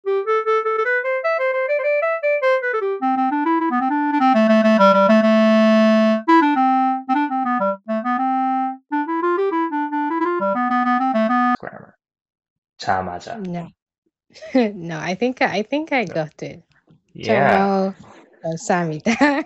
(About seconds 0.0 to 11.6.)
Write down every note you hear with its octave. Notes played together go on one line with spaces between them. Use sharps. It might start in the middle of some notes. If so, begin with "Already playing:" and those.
G4
A4
A4
A4
A4
B4
C5
E5
C5
C5
D5
C5
D5
E5
D5
C5
B4
A4
G4
C4
C4
D4
E4
E4
B3
C4
D4
D4
C4
A3
A3
A3
G3
G3
A3
A3
E4
D4
C4
C4
D4
C4
B3
G3
A3
B3
C4
D4
E4
F4
G4
E4
D4
D4
E4
E4
F4
G3
B3
B3
B3
C4
A3
B3